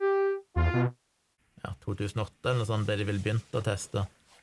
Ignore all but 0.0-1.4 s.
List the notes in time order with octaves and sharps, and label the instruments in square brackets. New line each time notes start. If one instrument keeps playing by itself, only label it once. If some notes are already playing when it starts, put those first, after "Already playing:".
Already playing: [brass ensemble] G4
[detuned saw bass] E2 [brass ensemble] F4
[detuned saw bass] B2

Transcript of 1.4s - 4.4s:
ja, 2008 eller sånt, det de ville begynt å teste,